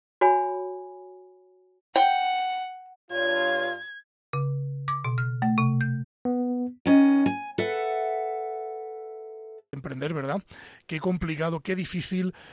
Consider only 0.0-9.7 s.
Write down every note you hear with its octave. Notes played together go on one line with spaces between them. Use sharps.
F#4 C#5 G#5 B5
F#5 G5
G2 F4 C#5 G#6
C#3
D6
B2
F6
A3
C3
G6
B3
D#3 C#4 D#5
G#5
A4 B4 E5 F#5